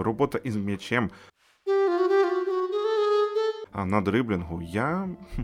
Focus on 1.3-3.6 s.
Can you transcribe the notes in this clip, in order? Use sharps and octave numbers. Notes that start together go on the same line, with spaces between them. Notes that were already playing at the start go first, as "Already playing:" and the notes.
G4
F4
F#4
G4
F4
F#4
G4
F#4
G#4
A4
G#4
A4